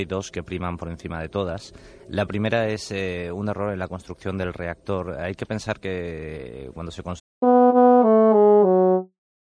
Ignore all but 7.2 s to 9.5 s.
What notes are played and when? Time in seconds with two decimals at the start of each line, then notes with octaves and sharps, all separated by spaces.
7.42 B3
7.73 B3
8.03 A3
8.33 G#3
8.64 F#3